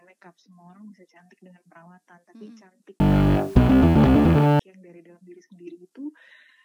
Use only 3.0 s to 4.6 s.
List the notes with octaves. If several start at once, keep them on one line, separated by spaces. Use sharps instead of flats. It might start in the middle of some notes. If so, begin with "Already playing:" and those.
Already playing: G1 G2
B1 B2
C2 C3
E2 E3
D2 D3
C2 C3
D2 D3
E2 E3
D3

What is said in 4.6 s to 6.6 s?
yang dari dalam diri sendiri itu